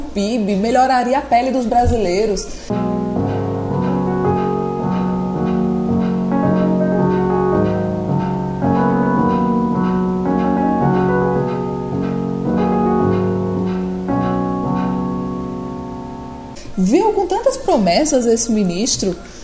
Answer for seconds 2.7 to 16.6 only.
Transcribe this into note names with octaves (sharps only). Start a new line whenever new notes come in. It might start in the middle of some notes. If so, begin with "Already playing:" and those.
Already playing: B1 B2 F#3 G#3
G#1 F#2 C#3 F#3
C#2 C#3 F#3 B3
C#4
F#4
F#1 F#2 F#3 G#4
C#2 B2 F#3
D#2 D#3 F#3
F#1 F#2 F#3
C#4
F#1 F#2 C#3 F#3 D#4
D#4
D#4
G#4
C#2 C#3 F#3 F#4
F#4
G#4
F#4
G#1 G#2 D#3 F#3 D#4
C#2 C#3 F#3
F#1 F#2 C#3 C#4
B3
B3
B3
D#2 D#3 F#3 B3
C#2 B2 F#3
D#2 D#3 F#3 C#4
C#4
C#4
D#4
C#2 C#3 F#3 F#4
G#4
B4
G#4
C#2 B2 F#3 G#4
F#1 F#2 C#3
D#2 D#3 F#3 B4
G#4
G#4
F#4
G#1 F#2 C#3 F#3
C#2 C#3 F#3
B1 B2 F#3 C#4
C#2 B2 F#3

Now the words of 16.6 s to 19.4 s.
viu com tantas promessas esse ministro